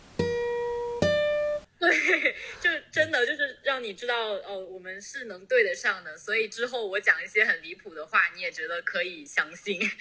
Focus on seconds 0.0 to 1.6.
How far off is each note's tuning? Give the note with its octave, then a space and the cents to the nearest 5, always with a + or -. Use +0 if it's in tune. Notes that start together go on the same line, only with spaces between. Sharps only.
A#4 +40
D5 +20